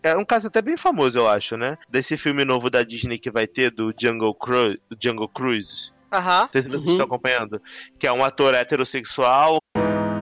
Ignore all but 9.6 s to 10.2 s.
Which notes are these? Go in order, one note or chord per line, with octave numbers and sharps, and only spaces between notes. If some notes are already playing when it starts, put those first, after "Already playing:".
G#2 E3 B3 D#4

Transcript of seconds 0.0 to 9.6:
é um caso até bem famoso, eu acho, né? Desse filme novo da Disney que vai ter, do Jungle, Cru Jungle Cruise. Aham. Vocês Uhum. estão acompanhando. Que é um ator heterossexual